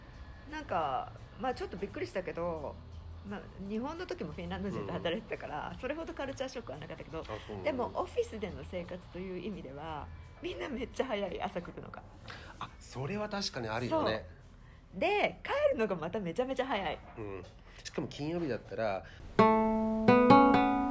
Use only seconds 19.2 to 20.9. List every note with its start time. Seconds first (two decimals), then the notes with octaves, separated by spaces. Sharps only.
19.39 A3
20.08 B3
20.30 C#4
20.54 B3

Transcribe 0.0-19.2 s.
なんかまあちょっとびっくりしたけど、まあ、日本の時もフィンランド人と働いてたから、それほどカルチャーショックはなかったけどでもオフィスでの生活という意味ではみんなめっちゃ早い朝来るのが。あそれは確かにあるよねで帰るのがまためちゃめちゃ早い。うん、しかも金曜日だったら